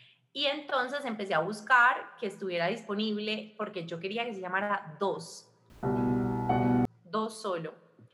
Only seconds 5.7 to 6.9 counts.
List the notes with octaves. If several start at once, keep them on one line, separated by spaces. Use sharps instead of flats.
C2 B2 G3
C2 B2 G3 F#5